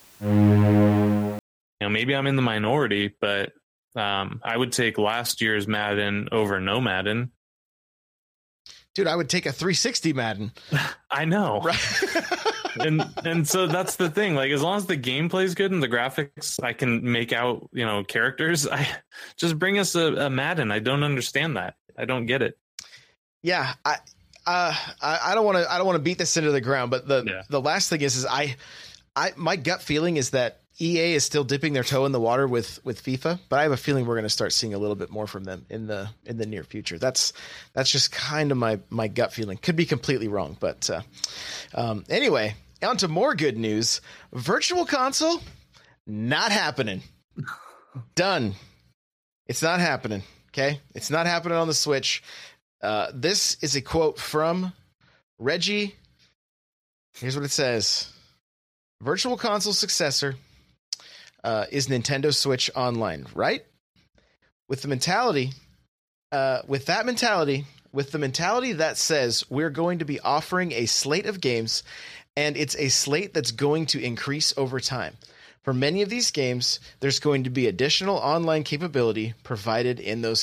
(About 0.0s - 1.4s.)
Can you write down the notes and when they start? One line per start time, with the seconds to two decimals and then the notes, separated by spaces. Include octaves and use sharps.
0.19 G#2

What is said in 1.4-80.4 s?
you know, maybe I'm in the minority, but um, I would take last year's Madden over no Madden. Dude, I would take a 360 Madden. I know. Right. and and so that's the thing like as long as the gameplay is good and the graphics i can make out you know characters i just bring us a, a madden i don't understand that i don't get it yeah, I uh, I, I don't want to I don't want to beat this into the ground, but the Yeah. the last thing is is I I my gut feeling is that EA is still dipping their toe in the water with with FIFA, but I have a feeling we're going to start seeing a little bit more from them in the in the near future. That's that's just kind of my my gut feeling. Could be completely wrong, but uh, um, anyway, on to more good news. Virtual console not happening. Done. It's not happening. Okay, it's not happening on the Switch. Uh, this is a quote from Reggie. Here's what it says Virtual console successor uh, is Nintendo Switch Online, right? With the mentality, uh, with that mentality, with the mentality that says we're going to be offering a slate of games, and it's a slate that's going to increase over time. For many of these games, there's going to be additional online capability provided in those